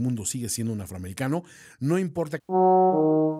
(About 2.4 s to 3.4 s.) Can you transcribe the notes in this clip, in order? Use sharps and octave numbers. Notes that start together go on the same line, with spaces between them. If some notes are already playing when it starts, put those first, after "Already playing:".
F#3
D#3